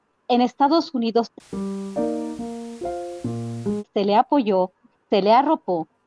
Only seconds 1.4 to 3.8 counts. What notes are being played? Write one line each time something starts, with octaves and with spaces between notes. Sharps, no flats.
G3
A#3 D#4 A#4 D5
A#3
F4 C5 F5
A#2
G#3